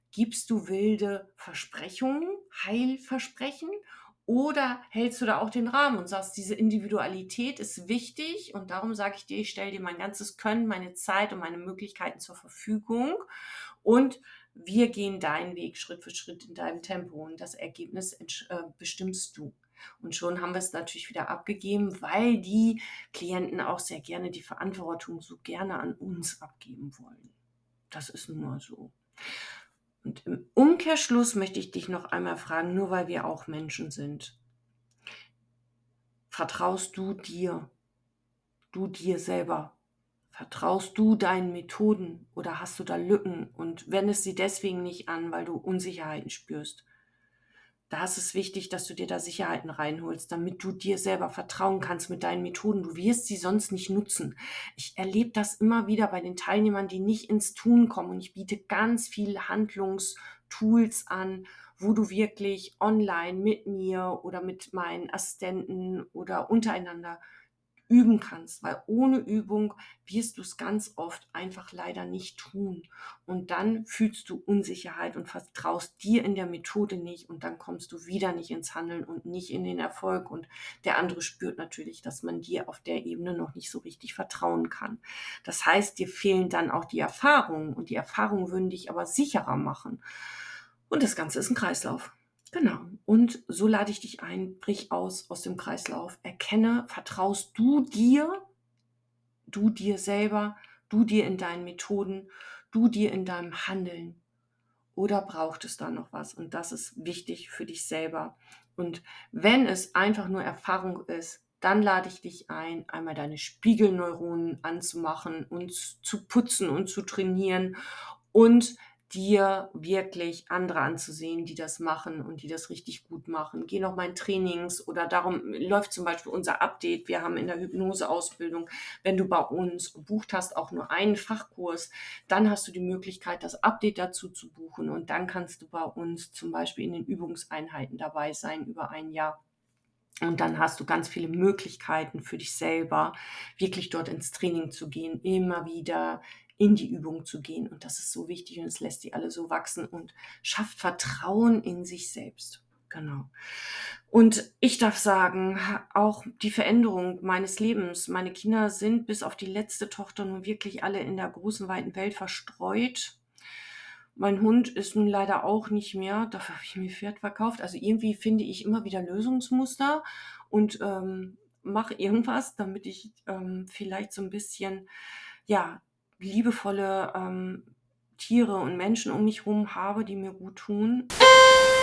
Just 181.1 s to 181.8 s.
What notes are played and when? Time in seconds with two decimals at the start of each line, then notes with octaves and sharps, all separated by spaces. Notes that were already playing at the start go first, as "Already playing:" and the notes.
181.20 C5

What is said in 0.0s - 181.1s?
Gibst du wilde Versprechungen, Heilversprechen? Oder hältst du da auch den Rahmen und sagst, diese Individualität ist wichtig und darum sage ich dir, ich stelle dir mein ganzes Können, meine Zeit und meine Möglichkeiten zur Verfügung und wir gehen deinen Weg Schritt für Schritt in deinem Tempo und das Ergebnis äh, bestimmst du. Und schon haben wir es natürlich wieder abgegeben, weil die Klienten auch sehr gerne die Verantwortung so gerne an uns abgeben wollen. Das ist nun mal so. Und im Umkehrschluss möchte ich dich noch einmal fragen, nur weil wir auch Menschen sind. Vertraust du dir? Du dir selber? Vertraust du deinen Methoden oder hast du da Lücken und wendest sie deswegen nicht an, weil du Unsicherheiten spürst? Da ist es wichtig, dass du dir da Sicherheiten reinholst, damit du dir selber vertrauen kannst mit deinen Methoden. Du wirst sie sonst nicht nutzen. Ich erlebe das immer wieder bei den Teilnehmern, die nicht ins Tun kommen. Und ich biete ganz viele Handlungstools an, wo du wirklich online mit mir oder mit meinen Assistenten oder untereinander üben kannst, weil ohne Übung wirst du es ganz oft einfach leider nicht tun. Und dann fühlst du Unsicherheit und vertraust dir in der Methode nicht und dann kommst du wieder nicht ins Handeln und nicht in den Erfolg. Und der andere spürt natürlich, dass man dir auf der Ebene noch nicht so richtig vertrauen kann. Das heißt, dir fehlen dann auch die Erfahrungen und die Erfahrungen würden dich aber sicherer machen. Und das Ganze ist ein Kreislauf. Genau. Und so lade ich dich ein, brich aus aus dem Kreislauf. Erkenne, vertraust du dir, du dir selber, du dir in deinen Methoden, du dir in deinem Handeln. Oder braucht es da noch was? Und das ist wichtig für dich selber. Und wenn es einfach nur Erfahrung ist, dann lade ich dich ein, einmal deine Spiegelneuronen anzumachen und zu putzen und zu trainieren und dir wirklich andere anzusehen, die das machen und die das richtig gut machen. Geh noch mal in Trainings oder darum läuft zum Beispiel unser Update. Wir haben in der Hypnoseausbildung, wenn du bei uns gebucht hast, auch nur einen Fachkurs, dann hast du die Möglichkeit, das Update dazu zu buchen und dann kannst du bei uns zum Beispiel in den Übungseinheiten dabei sein über ein Jahr. Und dann hast du ganz viele Möglichkeiten für dich selber, wirklich dort ins Training zu gehen, immer wieder in die Übung zu gehen. Und das ist so wichtig und es lässt die alle so wachsen und schafft Vertrauen in sich selbst. Genau. Und ich darf sagen, auch die Veränderung meines Lebens. Meine Kinder sind bis auf die letzte Tochter nun wirklich alle in der großen, weiten Welt verstreut. Mein Hund ist nun leider auch nicht mehr. Dafür habe ich mir Pferd verkauft. Also irgendwie finde ich immer wieder Lösungsmuster und ähm, mache irgendwas, damit ich ähm, vielleicht so ein bisschen, ja, liebevolle ähm, Tiere und Menschen um mich herum habe, die mir gut tun.